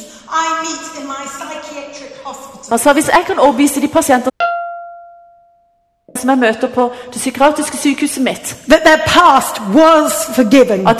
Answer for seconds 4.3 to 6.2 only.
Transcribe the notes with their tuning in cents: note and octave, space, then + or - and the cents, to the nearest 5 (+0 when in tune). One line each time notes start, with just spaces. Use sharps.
F5 -20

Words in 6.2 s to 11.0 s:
som jeg møter på det psykiatriske sykehuset mitt, at